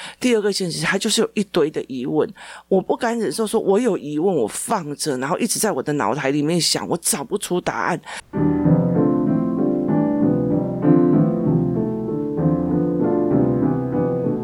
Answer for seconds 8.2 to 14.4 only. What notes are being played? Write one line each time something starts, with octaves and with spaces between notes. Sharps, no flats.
E2 B2 G3 D4
F2 C3 F3 B3
D3 A3 C4 F4
A2 F3 C4 E4
D3 G3 C4 F4
A2 E3 G3 D4
D2 C3 F3 B3
F2 C3 G3
D3 F3 C4 F4
A2 F3 B3 E4
D2 C3 F3
B2 A3 E4
D3 A3 E4
E2 D3 F3 C4 F4
D3 F3 B3
B2 A3 D4 F4
D2 C3 G3 B3 F4
C3 E3 B3
F2 C3 E3 B3
B2 A3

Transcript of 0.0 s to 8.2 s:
第二个件事，他就是有一堆的疑问。我不甘忍受，说我有疑问，我放着，然后一直在我的脑海里面想，我找不出答案，